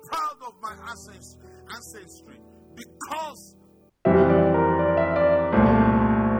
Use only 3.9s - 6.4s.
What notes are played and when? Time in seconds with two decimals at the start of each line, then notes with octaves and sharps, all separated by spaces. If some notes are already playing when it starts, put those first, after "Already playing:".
4.05 F2 E3 G3 C4 E5
4.30 D5
4.54 A#4
4.79 D5
4.97 E5
5.16 D5
5.53 C2 A#2 A3 C5